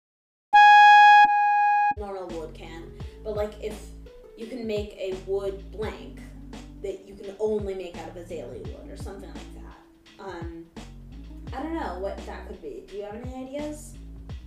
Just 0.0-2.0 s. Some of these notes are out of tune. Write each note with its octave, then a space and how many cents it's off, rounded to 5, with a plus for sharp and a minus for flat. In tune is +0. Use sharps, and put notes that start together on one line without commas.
G#5 +0
G#5 -10